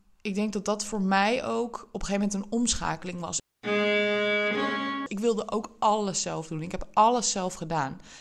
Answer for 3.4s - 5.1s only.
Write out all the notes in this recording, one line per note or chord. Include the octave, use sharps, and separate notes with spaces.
G#3
C#4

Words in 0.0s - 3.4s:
ik denk dat dat voor mij ook op een gegeven moment een omschakeling was.